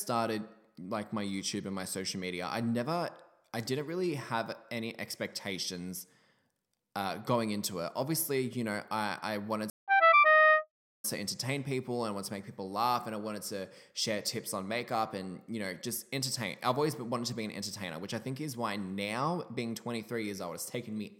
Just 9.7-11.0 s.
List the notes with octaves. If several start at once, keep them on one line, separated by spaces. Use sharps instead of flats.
G5
E5
D6
D#5